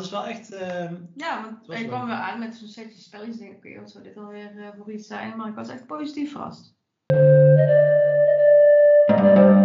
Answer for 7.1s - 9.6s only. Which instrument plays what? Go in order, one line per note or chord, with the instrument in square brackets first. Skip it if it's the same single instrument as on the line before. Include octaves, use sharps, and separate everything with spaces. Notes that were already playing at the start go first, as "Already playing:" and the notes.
Already playing: [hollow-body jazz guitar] D3 [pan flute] C5
[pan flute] D#5
D5
D#5
D5
[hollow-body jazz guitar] G#2 [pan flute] D#5
[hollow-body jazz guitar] G2
[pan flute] D5
[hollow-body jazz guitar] G2 [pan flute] C5